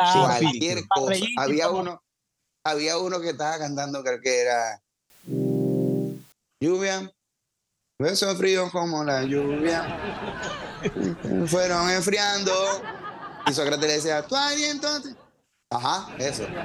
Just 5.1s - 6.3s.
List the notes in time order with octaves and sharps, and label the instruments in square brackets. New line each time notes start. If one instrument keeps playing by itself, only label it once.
[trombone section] C3 D#3 F3 G3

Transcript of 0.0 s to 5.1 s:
Ah, cualquier cosa. Había uno, había uno que estaba cantando, creo que era